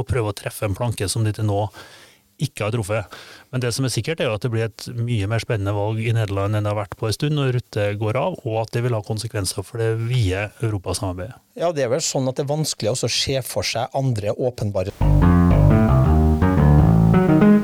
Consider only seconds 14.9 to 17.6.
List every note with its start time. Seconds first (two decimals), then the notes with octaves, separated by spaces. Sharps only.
15.01 G1
15.22 F2
15.51 G1
15.70 A2
15.88 C2
16.05 D#2
16.42 F#2
16.57 D2
16.78 A1
17.14 F#3
17.29 D#3
17.41 G#3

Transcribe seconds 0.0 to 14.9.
og prøve å treffe en planke som de til nå ikke har truffet. Men det som er sikkert, er jo at det blir et mye mer spennende valg i Nederland enn det har vært på en stund når Rutte går av, og at det vil ha konsekvenser for det vide europasamarbeidet. Ja, det er vel sånn at det er vanskelig å se for seg andre åpenbare